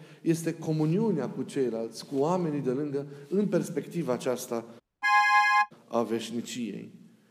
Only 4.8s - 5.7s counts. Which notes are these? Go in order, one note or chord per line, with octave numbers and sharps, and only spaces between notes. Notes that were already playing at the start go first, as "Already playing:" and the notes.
G#5 C6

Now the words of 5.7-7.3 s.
a veșniciei.